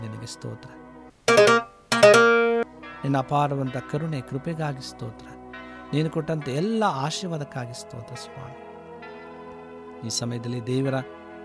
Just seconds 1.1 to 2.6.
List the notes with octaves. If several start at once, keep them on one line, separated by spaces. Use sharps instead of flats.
A#3
G#3
A#3
A#3
G#3
A#3